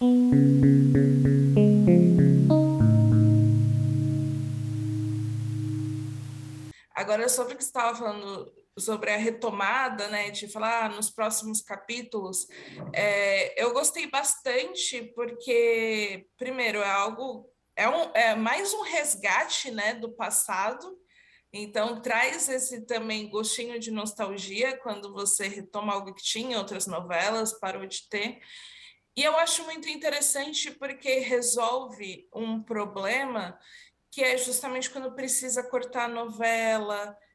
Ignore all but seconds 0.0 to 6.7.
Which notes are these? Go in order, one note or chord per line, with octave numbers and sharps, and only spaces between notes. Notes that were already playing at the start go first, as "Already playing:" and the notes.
B3
C#3
C#3
C#3
C#3
G#3
F3
C#3
D#4
A2
A2